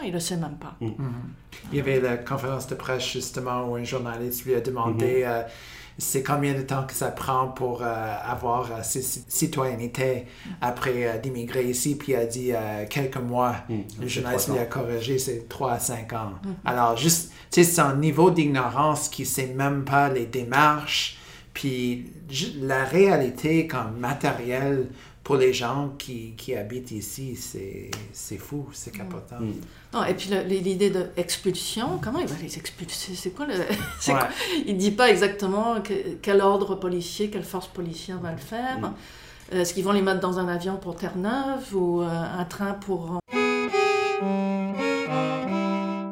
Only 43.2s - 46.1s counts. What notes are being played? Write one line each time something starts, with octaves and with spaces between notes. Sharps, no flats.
B3 G#4
G4 G#4
G3
C#4 A#4
D#3 C4
G3 E4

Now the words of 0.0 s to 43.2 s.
Il ne le sait même pas. Mm. Mm-hmm. Il y avait la conférence de presse justement où un journaliste lui a demandé mm-hmm. euh, c'est combien de temps que ça prend pour euh, avoir euh, citoyenneté après d'immigrer ici, puis il a dit quelques mois. Mm. Le journaliste lui a corrigé, c'est 3 à 5 ans. Mm-hmm. Alors, juste, tu sais, c'est un niveau d'ignorance qui ne sait même pas les démarches puis la réalité comme matériel pour les gens qui, qui habitent ici, c'est fou, c'est mm. capotant. Mm. Non, et puis l'idée d'expulsion, comment il va les expulser? C'est quoi le. Il ne dit pas exactement quel ordre policier, quelle force policière va le faire. Mm. Est-ce qu'ils vont les mettre dans un avion pour Terre-Neuve ou euh, un train pour